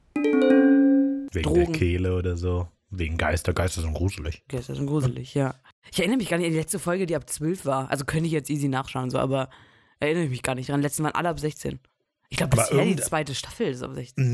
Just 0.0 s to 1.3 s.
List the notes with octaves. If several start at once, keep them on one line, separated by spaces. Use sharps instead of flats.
D4
A4
C4
C5
C#4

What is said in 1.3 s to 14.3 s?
wegen Drogen. der Kehle oder so. Wegen Geister. Geister sind gruselig. Das ist gruselig, ja. Ich erinnere mich gar nicht an die letzte Folge, die ab 12 war. Also könnte ich jetzt easy nachschauen, so, aber erinnere ich mich gar nicht dran. Letzten waren alle ab 16. Ich glaube, bisher die zweite Staffel ist ab 16.